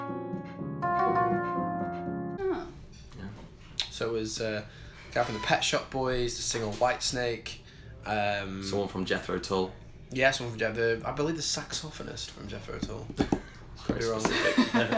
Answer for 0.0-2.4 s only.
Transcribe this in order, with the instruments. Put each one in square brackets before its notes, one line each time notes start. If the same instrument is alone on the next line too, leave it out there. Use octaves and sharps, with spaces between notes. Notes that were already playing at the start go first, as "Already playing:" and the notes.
Already playing: [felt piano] A#2 [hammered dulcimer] C#4
[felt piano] F3 C4 F#4
F1
D#2 C#3 F3 G#3
[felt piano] C2 [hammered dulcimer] F4
[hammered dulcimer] F#4
[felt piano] A#2 F3 A#3
[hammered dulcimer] F4
[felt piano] A#1
G#2 F3 C4
F2
C#3 F3 G#3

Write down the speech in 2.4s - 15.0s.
Ah. So it was uh, guy from the Pet Shop Boys, the singer White Snake. Um, Someone from Jethro Tull. yeah, someone from Jethro. The, I believe the saxophonist from Jethro Tull. Could be wrong.